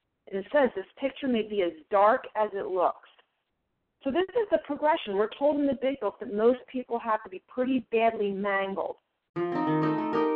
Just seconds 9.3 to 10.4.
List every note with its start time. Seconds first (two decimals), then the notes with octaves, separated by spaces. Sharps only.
9.36 F3
9.52 C4 D#4
9.67 D#3
9.82 A3 D#4
9.98 A3
10.13 D#4 G4 A#4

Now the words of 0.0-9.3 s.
And it says this picture may be as dark as it looks. So this is the progression. We're told in the big book that most people have to be pretty badly mangled